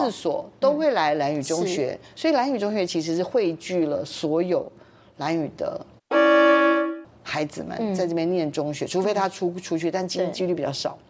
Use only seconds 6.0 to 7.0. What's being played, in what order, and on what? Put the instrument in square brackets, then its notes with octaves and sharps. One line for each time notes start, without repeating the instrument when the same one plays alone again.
[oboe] C#4 [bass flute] E4 [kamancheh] D5